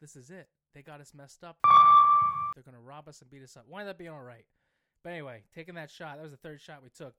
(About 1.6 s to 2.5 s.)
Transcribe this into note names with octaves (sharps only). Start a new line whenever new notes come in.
D6
C#6
D6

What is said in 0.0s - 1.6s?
This is it. They got us messed up.